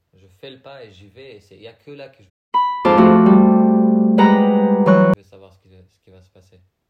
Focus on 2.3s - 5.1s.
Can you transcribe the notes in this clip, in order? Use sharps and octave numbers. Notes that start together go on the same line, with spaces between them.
B5
F2 G#2 F4 A5 C6 D6
F3 A3 F#4
G3
G3 G#3 G4 B4 F#5 A#5
E3 F#3 C#6 F#6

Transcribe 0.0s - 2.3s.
Je fais le pas et j'y vais et il y a que là que je